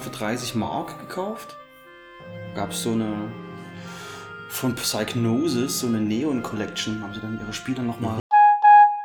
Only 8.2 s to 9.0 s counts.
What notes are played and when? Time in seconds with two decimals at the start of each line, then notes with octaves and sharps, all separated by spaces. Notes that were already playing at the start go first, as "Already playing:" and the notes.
8.32 G#5
8.63 G#5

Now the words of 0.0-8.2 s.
für 30 Mark gekauft. Gab es so eine von Psychnosis, so eine Neon Collection, haben sie dann ihre Spiele nochmal